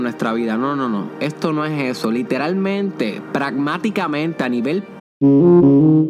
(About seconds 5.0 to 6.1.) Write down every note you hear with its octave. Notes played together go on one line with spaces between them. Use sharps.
C#3
F3
C#3
D#3